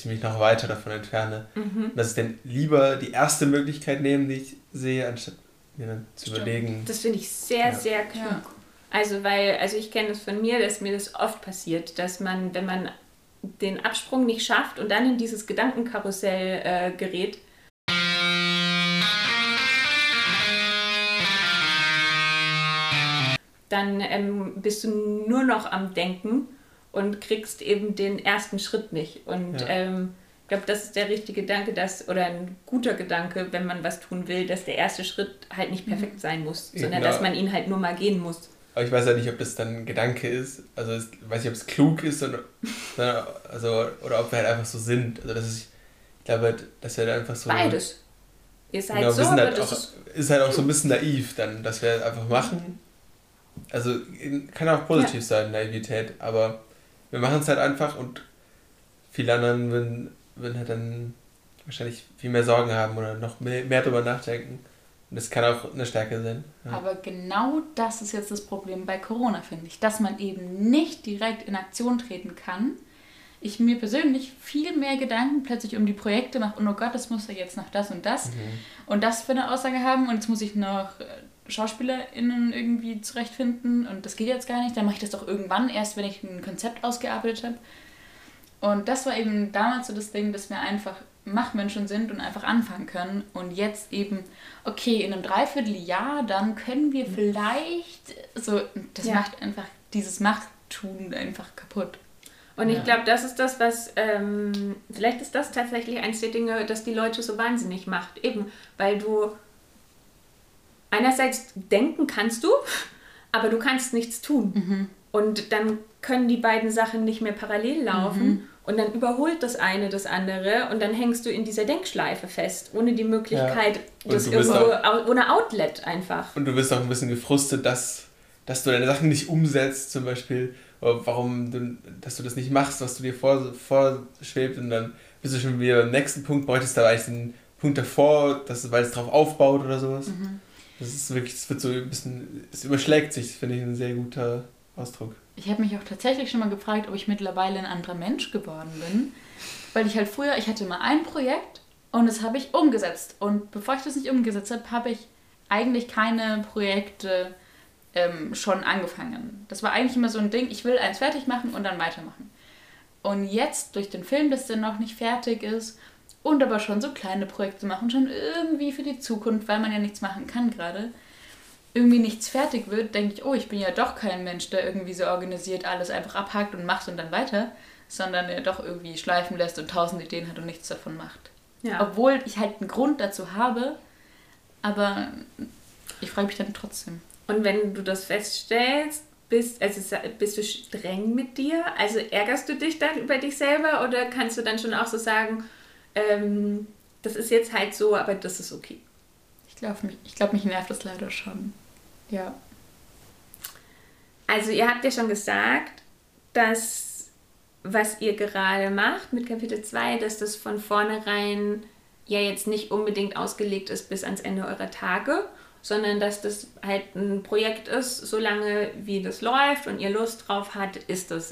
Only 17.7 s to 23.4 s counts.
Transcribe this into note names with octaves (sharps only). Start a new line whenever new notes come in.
F3
G#3
C4
A#3
C4
D4
A#3
F3
G3
G#3
F3
G3
F3
D#3
D3
C3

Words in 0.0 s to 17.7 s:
ich mich noch weiter davon entferne. Mhm. Dass ich dann lieber die erste Möglichkeit nehme, die ich sehe, anstatt mir dann zu Stimmt. überlegen. Das finde ich sehr, ja. sehr klug. Ja. Also, weil, also ich kenne das von mir, dass mir das oft passiert, dass man, wenn man den Absprung nicht schafft und dann in dieses Gedankenkarussell äh, gerät,